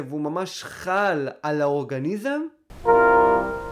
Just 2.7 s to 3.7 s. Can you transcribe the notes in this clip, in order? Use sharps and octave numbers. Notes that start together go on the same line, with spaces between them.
C2 C3 G3 F4 A#4